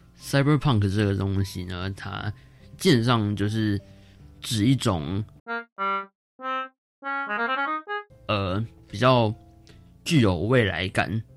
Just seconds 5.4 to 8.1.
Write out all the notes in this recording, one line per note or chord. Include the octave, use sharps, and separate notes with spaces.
A#3
G3
C4
C#4
G#3
A#3
C4
C#4
D#4
G#4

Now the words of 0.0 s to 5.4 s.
？Cyberpunk 这个东西呢，它 基本上就是指一种